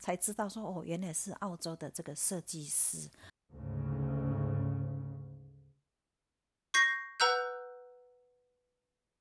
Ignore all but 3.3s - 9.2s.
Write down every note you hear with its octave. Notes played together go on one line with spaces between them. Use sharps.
D2 G#2 C#3
C#6 G6 A#6 C7
B4 F#5 A#5 E6 F#6 G6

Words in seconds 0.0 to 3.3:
才知道说哦，原来是澳洲的这个设计师。